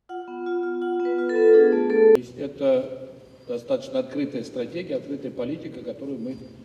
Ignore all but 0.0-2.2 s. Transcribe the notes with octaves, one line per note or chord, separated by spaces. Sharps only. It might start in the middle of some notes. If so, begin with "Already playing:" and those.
F4 F#5
B3
F4
F4
F4 F#5
B3
B4
F4
A4
B3
D4 G#4
A3
A3 A4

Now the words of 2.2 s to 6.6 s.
есть это достаточно открытая стратегия, открытая политика, которую мы